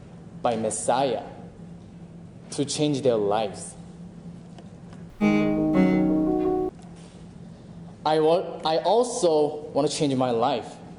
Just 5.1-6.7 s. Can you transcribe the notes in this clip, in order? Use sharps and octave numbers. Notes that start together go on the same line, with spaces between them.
D#3 G#3
D#3
D#3
F#3 C#4
D#3
D#3
F#4
F#4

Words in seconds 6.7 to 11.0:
I, want, I also want to change my life